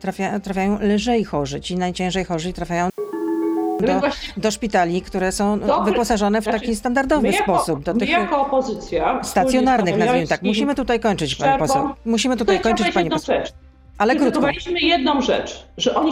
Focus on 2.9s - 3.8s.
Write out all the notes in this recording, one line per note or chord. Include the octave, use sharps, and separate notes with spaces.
G#4
E4
E4
G#4
F#5